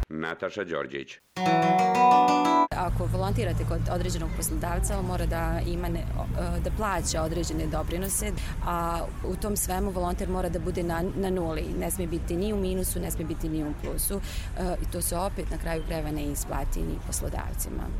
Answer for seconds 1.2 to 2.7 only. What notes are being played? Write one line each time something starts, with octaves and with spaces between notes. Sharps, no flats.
F#3
E3
F#3
A#3
B3
D4
D4
E4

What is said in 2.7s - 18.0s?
Ako volontirate kod određenog poslodavca, on mora da ima ne, da plaća određene doprinose, a u tom svemu volonter mora da bude na, na nuli. Ne smije biti ni u minusu, ne smije biti ni u plusu. I to se opet na kraju krajeva ne isplati ni poslodavcima.